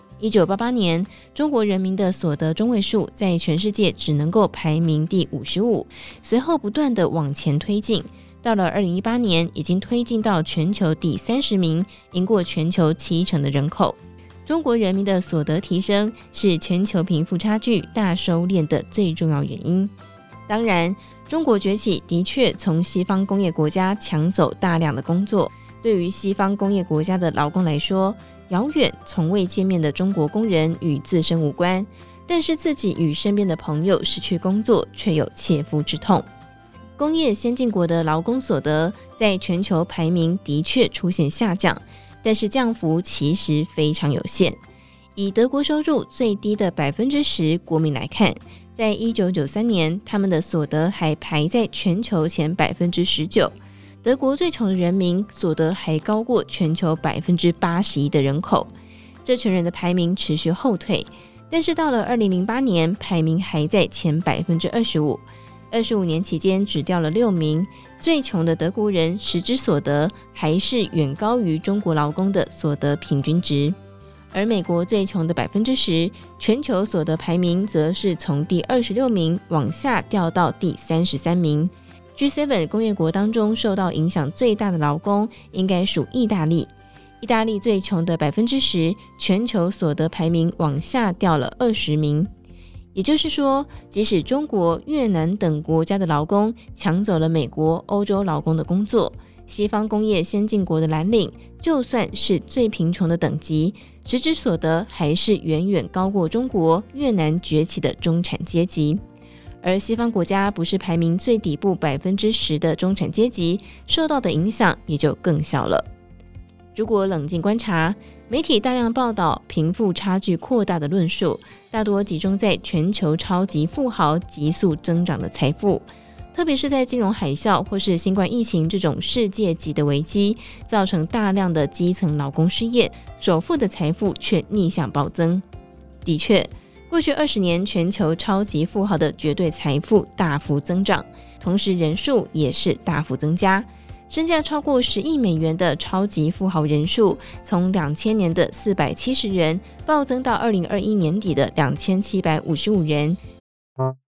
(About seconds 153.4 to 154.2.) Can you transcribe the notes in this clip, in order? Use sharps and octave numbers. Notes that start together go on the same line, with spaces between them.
C3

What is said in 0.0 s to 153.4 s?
一九八八年，中国人民的所得中位数在全世界只能够排名第五十五，随后不断地往前推进，到了二零一八年，已经推进到全球第三十名，赢过全球七成的人口。中国人民的所得提升是全球贫富差距大收敛的最重要原因。当然，中国崛起的确从西方工业国家抢走大量的工作，对于西方工业国家的劳工来说。遥远从未见面的中国工人与自身无关，但是自己与身边的朋友失去工作，却有切肤之痛。工业先进国的劳工所得在全球排名的确出现下降，但是降幅其实非常有限。以德国收入最低的百分之十国民来看，在一九九三年，他们的所得还排在全球前百分之十九。德国最穷的人民所得还高过全球百分之八十一的人口，这群人的排名持续后退。但是到了二零零八年，排名还在前百分之二十五，二十五年期间只掉了六名。最穷的德国人实质所得还是远高于中国劳工的所得平均值。而美国最穷的百分之十，全球所得排名则是从第二十六名往下掉到第三十三名。G7 工业国当中受到影响最大的劳工，应该属意大利。意大利最穷的百分之十，全球所得排名往下掉了二十名。也就是说，即使中国、越南等国家的劳工抢走了美国、欧洲劳工的工作，西方工业先进国的蓝领，就算是最贫穷的等级，实质所得还是远远高过中国、越南崛起的中产阶级。而西方国家不是排名最底部百分之十的中产阶级，受到的影响也就更小了。如果冷静观察，媒体大量报道贫富差距扩大的论述，大多集中在全球超级富豪急速增长的财富。特别是在金融海啸或是新冠疫情这种世界级的危机，造成大量的基层劳工失业，首富的财富却逆向暴增。的确，过去二十年全球超级富豪的绝对财富大幅增长，同时人数也是大幅增加。身价超过十亿美元的超级富豪人数，从两千年的四百七十人暴增到二零二一年底的两千七百五十五人。